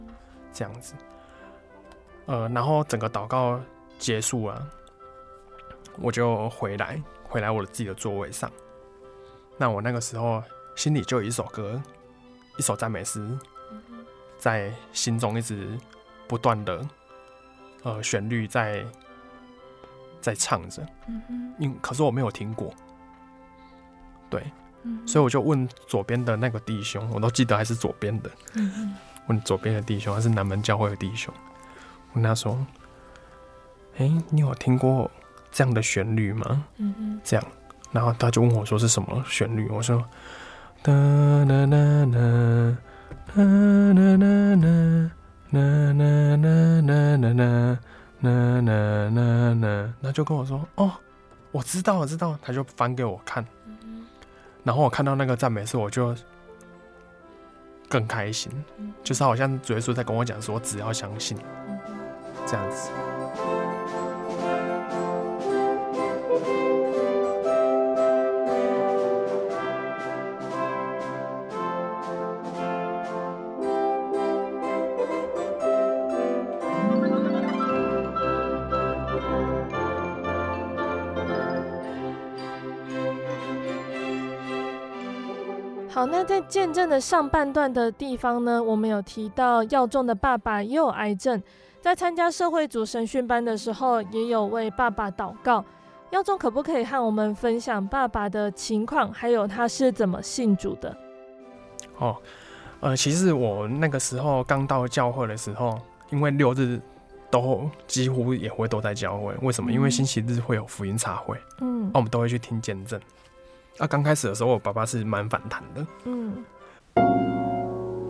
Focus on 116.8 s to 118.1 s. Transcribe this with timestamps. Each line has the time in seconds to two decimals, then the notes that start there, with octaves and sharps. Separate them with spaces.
116.96 C2 A#2 F#3 C#4 F5